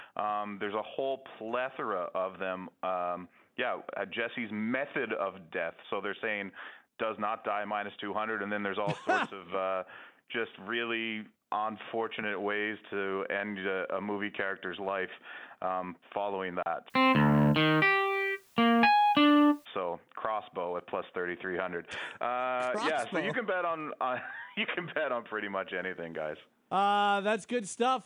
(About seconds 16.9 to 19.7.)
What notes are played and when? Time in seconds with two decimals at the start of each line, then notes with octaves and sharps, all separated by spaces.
16.95 C4
17.15 D2
17.56 D#3
17.82 G4
18.58 A#3
18.83 G#5
19.17 D4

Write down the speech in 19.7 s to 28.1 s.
So crossbow at plus 3300. Uh, yeah, so you can bet on uh, you can bet on pretty much anything, guys. Uh, that's good stuff.